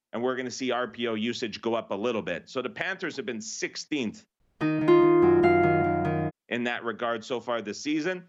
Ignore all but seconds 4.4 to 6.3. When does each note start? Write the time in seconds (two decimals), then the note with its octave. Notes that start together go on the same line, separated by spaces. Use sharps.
4.61 D#3 D#4
4.81 D#3
4.88 F4
5.02 D#3
5.22 F#2
5.43 F#2 F5
5.63 D#3
5.84 D#3
6.05 D#3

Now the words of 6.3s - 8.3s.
in that regard so far this season.